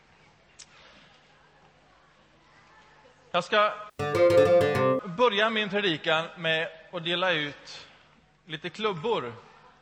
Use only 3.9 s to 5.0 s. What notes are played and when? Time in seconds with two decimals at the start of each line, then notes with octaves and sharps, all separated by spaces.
3.99 D3
4.15 F3
4.30 F3
4.37 D3
4.45 F3
4.61 D3
4.75 C3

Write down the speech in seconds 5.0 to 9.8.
börja min predikan med att dela ut lite klubbor.